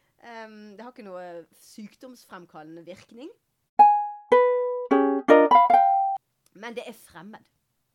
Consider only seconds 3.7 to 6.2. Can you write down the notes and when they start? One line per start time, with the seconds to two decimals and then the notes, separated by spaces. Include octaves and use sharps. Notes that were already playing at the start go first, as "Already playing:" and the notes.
3.79 G#5
4.32 B4
4.91 C#4 G4 G#4
5.28 D4 F4 A#4 D#5
5.51 F5 B5
5.70 F5 G5